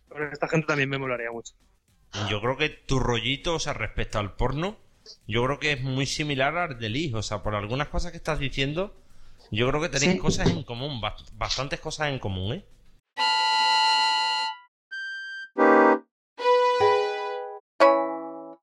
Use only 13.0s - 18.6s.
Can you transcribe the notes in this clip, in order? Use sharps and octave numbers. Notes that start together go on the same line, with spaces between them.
A5 B5 F6
G6
A#3 C#4 D#4 G4 B4
B4
G#4 D#5 G5
E3 C#4 B5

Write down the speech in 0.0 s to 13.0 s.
Esta gente también me molaría mucho. Yo creo que tu rollito, o sea, respecto al porno, yo creo que es muy similar al del hijo. O sea, por algunas cosas que estás diciendo, yo creo que tenéis Sí. cosas en común, bast- bastantes cosas en común, ¿eh?